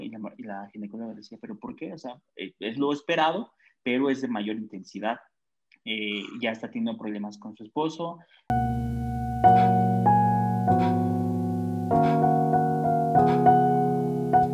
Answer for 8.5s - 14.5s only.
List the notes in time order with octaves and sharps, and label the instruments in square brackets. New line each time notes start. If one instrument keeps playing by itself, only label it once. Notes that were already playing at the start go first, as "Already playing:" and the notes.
Already playing: [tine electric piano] C#2 B2 A#3 [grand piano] F#5
[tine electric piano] A#2 F#3 A#3 [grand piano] F#5
[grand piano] G#5
[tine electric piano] G#2 F3 B3 F#4 [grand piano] F#5
[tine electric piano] D#3 A#3 C#4 F#4 A#4 [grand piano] F5
[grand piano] F#5
F#5
F5
[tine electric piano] C#3 F3 B3 F4 G#4 [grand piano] F#5
[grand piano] F#5
F#5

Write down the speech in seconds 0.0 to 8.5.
Y la, ginecóloga decía, ¿pero por qué? O sea, eh, es lo esperado, pero es de mayor intensidad. Eh, ya está teniendo problemas con su esposo,